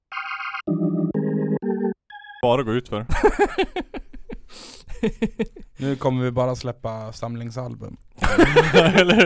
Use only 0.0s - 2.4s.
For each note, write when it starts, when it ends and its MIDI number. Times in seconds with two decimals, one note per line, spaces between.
0.12 0.60 79
0.12 0.60 84
0.12 0.60 85
0.12 0.60 87
0.12 0.60 89
0.67 1.10 52
0.67 1.10 53
0.67 1.10 55
0.67 1.10 62
0.67 1.10 63
1.14 1.57 51
1.14 1.57 55
1.14 1.57 56
1.14 1.57 60
1.14 1.57 68
1.14 1.57 70
1.62 1.92 55
1.62 1.92 58
1.62 1.92 67
1.62 1.92 69
2.10 2.40 80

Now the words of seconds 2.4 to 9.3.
ner. bara gå ut för. Nu kommer vi bara släppa samlingsalbum. Eller